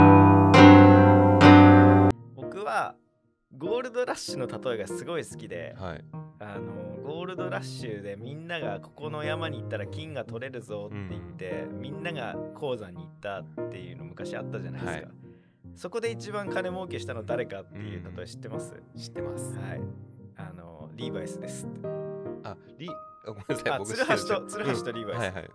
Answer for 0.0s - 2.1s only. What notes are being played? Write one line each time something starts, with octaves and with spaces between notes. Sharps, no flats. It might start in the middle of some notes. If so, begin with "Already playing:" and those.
Already playing: G2 E3 B3
G2 F#3 C4
G2 F#3 C4